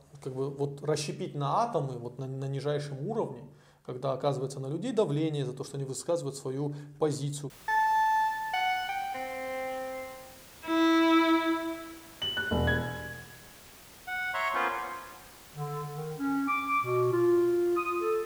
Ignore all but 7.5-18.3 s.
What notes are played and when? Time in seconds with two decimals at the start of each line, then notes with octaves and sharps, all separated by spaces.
7.68 A5
8.54 F#5
8.89 G5
9.14 C4
10.66 E4
12.22 F#7
12.37 F#6
12.51 E1
12.67 G#6
14.07 F#5
14.34 C#5 E5 A#5 C6 C#6
14.54 A#3 B3 C#4 F4 B4 C5
15.56 D3
15.95 D#3
16.19 C#4
16.48 D6
16.83 B2
17.12 F4
17.77 D#6
18.01 A4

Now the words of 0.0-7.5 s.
как бы вот расщепить на атомы, вот на, на нижайшем уровне, когда оказывается на людей давление за то, что они высказывают свою позицию.